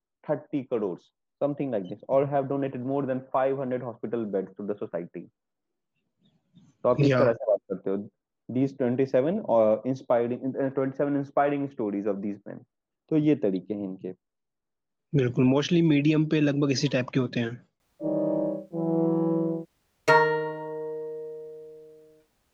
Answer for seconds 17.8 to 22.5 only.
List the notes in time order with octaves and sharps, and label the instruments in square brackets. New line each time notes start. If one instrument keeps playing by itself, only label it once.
[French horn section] D#3 E3 G3 D#4 C#5 D5
E3 F#3
[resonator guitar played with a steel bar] D#3 A#4